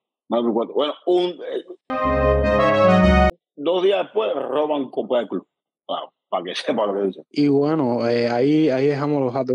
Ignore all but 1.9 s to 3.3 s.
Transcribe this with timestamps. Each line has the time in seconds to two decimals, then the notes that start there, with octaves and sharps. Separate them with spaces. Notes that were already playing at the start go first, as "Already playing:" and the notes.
Already playing: C4 C5 D#5
2.04 C#2
2.23 C#3
2.43 G#2 C5 D#5
2.58 G#2 C#5 E5
2.73 C#5 E5
2.83 F#3 D#5 F#5
3.02 C#2 D#5 F#5